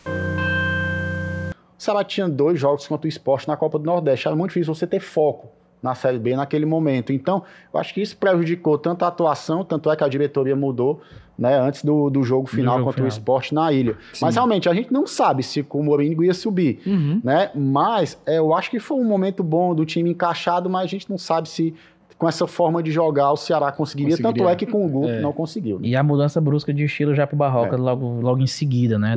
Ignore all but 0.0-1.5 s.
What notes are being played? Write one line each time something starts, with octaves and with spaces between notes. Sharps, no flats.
F#2 D#3 F#3 C5
C5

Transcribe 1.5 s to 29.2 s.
o Ceará tinha dois jogos contra o esporte na Copa do Nordeste. Era muito difícil você ter foco na Série B naquele momento. Então, eu acho que isso prejudicou tanto a atuação, tanto é que a diretoria mudou, né? Antes do, do jogo final jogo contra o final. esporte na ilha. Sim. Mas realmente, a gente não sabe se o Morínigo ia subir Uhum. né? Mas é, eu acho que foi um momento bom do time encaixado, mas a gente não sabe se com essa forma de jogar o Ceará conseguiria. Conseguiria. Tanto é que com o Guto É. não conseguiu. né? E a mudança brusca de estilo já pro Barroca É. logo, logo em seguida, né?